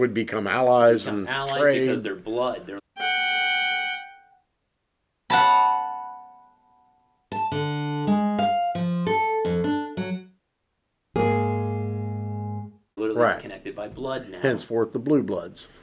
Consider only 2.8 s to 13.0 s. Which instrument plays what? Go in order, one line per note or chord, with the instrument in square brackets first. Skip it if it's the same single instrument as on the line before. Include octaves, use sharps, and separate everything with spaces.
[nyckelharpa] F#5 G5
[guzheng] F#5 A5 B5
[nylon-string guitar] A5
D3
G#3
F5
F3
A4
F2
D4
F#3
G#2 G#3 A#3 G#4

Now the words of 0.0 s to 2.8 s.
would become allies become and allies trade. because they're blood. They're